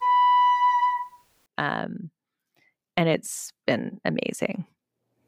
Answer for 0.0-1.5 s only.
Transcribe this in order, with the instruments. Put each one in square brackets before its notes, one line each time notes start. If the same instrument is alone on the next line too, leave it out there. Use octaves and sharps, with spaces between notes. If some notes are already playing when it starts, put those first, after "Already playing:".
[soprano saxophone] B5